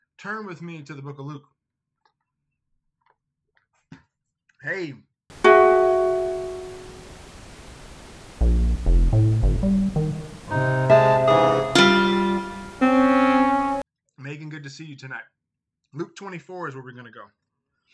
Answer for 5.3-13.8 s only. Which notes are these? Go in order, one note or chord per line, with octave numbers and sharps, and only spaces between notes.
F#4 G#4 E5 G#5
A#1
F1
A2
G1
G3
D#3
C3 D#4
G#3 E5 A5
G#2 C#3 E3 G#4
G3 F4
C4 C#4